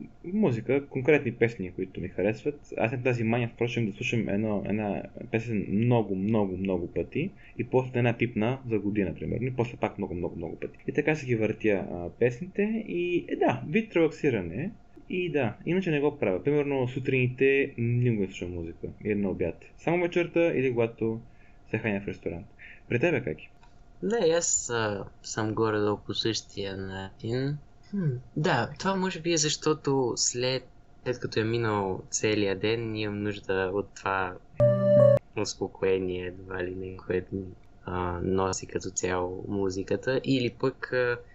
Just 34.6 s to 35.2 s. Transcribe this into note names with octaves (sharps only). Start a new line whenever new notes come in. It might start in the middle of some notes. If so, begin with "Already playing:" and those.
Already playing: B2 G3 D5
B2 C#5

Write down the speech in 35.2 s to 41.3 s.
успокоение, едва ли не, което ми а, носи като цяло музиката, или пък а,